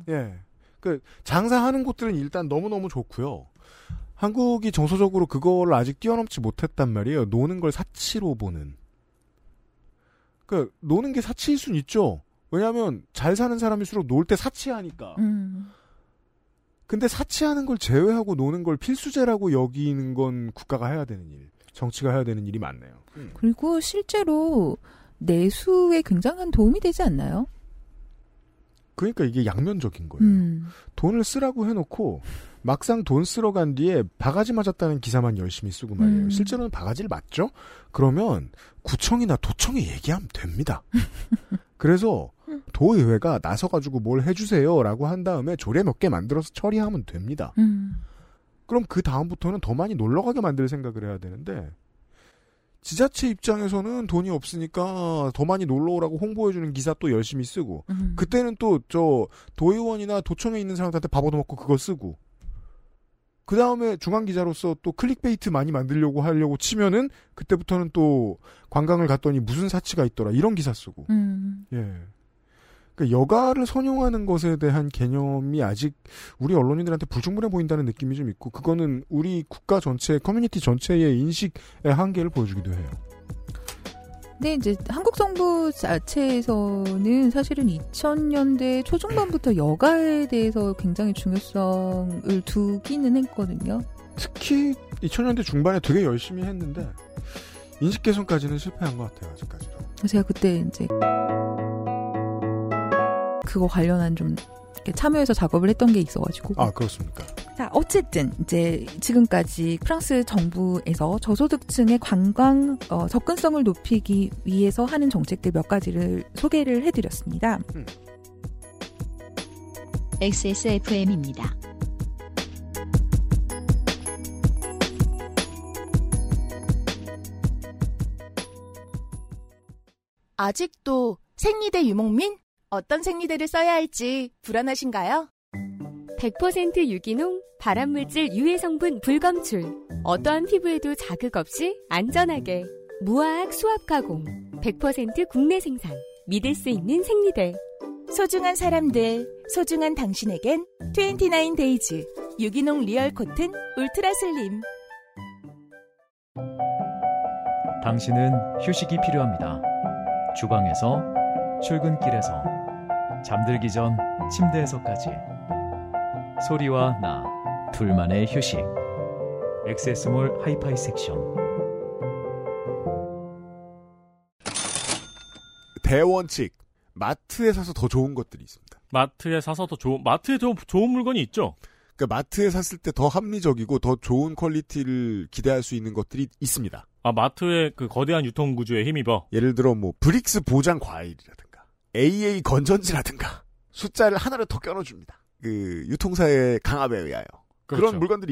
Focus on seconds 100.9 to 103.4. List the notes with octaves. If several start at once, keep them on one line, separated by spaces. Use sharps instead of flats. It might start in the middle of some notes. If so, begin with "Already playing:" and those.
Already playing: A2 C#5
B3 E5
A2
A2
B3
A2
A2
G#3 E5
C#5
B3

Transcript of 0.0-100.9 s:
예. 그 장사하는 곳들은 일단 너무너무 좋고요. 한국이 정서적으로 그걸 아직 뛰어넘지 못했단 말이에요. 노는 걸 사치로 보는. 그 노는 게 사치일 순 있죠. 왜냐하면 잘 사는 사람일수록 놀때 사치하니까. 음. 근데 사치하는 걸 제외하고 노는 걸 필수제라고 여기는 건 국가가 해야 되는 일, 정치가 해야 되는 일이 많네요. 그리고 실제로 내수에 굉장한 도움이 되지 않나요? 그러니까 이게 양면적인 거예요. 음. 돈을 쓰라고 해놓고 막상 돈 쓰러 간 뒤에 바가지 맞았다는 기사만 열심히 쓰고 말이에요. 음. 실제로는 바가지를 맞죠? 그러면 구청이나 도청에 얘기하면 됩니다. 그래서 도의회가 나서가지고 뭘 해주세요라고 한 다음에 조례 몇개 만들어서 처리하면 됩니다. 음. 그럼 그 다음부터는 더 많이 놀러가게 만들 생각을 해야 되는데 지자체 입장에서는 돈이 없으니까 더 많이 놀러오라고 홍보해주는 기사 또 열심히 쓰고 음. 그때는 또저 도의원이나 도청에 있는 사람들한테 밥 얻어먹고 그거 쓰고 그 다음에 중앙 기자로서 또 clickbait 많이 만들려고 하려고 치면은 그때부터는 또 관광을 갔더니 무슨 사치가 있더라 이런 기사 쓰고 음. 예. 그러니까 여가를 선용하는 것에 대한 개념이 아직 우리 언론인들한테 불충분해 보인다는 느낌이 좀 있고 그거는 우리 국가 전체 커뮤니티 전체의 인식의 한계를 보여주기도 해요. 근데 이제 한국 정부 자체에서는 사실은 2000년대 초중반부터 여가에 대해서 굉장히 중요성을 두기는 했거든요. 특히 2000년대 중반에 되게 열심히 했는데 인식 개선까지는 실패한 것 같아요 아직까지도. 제가 그때 이제